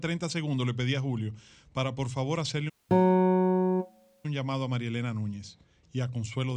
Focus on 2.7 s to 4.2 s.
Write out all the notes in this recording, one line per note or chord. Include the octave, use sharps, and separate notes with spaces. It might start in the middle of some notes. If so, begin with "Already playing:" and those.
F#3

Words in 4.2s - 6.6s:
un llamado a María Elena Núñez y a Consuelo